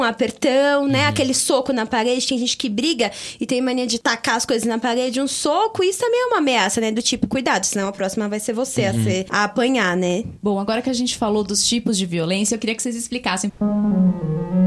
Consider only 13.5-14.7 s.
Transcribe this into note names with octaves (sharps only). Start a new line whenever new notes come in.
G#3
G#3
F#3
F3
D#3
F3
F#3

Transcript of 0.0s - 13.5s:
apertão, né? Uhum. Aquele soco na parede. Tem gente que briga e tem mania de tacar as coisas na parede. Um soco, isso também é uma ameaça, né? Do tipo, cuidado, senão a próxima vai ser você a, Uhum. ser, a apanhar, né? Bom, agora que a gente falou dos tipos de violência, eu queria que vocês explicassem